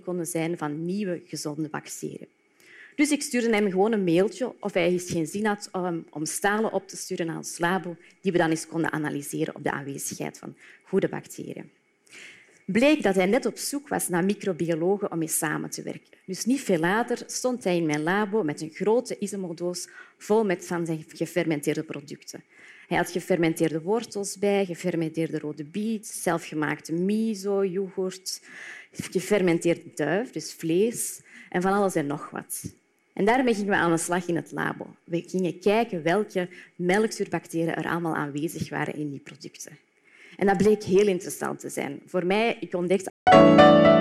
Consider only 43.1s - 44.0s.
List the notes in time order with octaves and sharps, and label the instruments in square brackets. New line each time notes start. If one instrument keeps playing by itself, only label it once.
[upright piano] F#5
[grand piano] G2 E3 A3 D4 [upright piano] C#5 E5
[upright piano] D5 F#5
E5